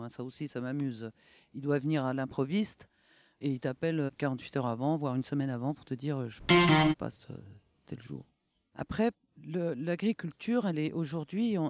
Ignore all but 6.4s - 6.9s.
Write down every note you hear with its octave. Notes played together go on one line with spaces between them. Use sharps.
F3
D#3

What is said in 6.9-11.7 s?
passe euh, tel jour. Après, l'agriculture, elle est aujourd'hui,